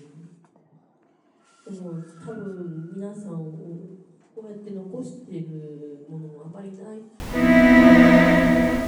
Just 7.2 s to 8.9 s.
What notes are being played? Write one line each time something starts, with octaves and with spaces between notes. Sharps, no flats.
F3 B3 C4 D#4 E4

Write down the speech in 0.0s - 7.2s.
でも多分皆さんこうやって残しているものもあまりない。